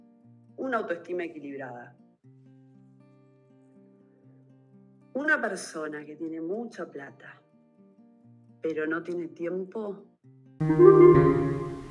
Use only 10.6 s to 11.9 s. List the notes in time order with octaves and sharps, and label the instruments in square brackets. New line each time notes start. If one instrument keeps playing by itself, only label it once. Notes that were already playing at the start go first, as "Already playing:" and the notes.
Already playing: [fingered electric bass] D#3
[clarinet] D#4
F4
G4
F4
[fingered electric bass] C#3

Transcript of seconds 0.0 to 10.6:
una autoestima equilibrada. Una persona que tiene mucha plata, pero no tiene tiempo,